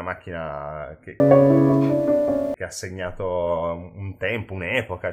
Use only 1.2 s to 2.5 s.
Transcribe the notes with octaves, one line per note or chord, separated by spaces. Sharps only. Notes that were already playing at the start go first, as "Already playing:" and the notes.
Already playing: C#3 B4 D5
C#5
E4
E4
D4
D4
C#4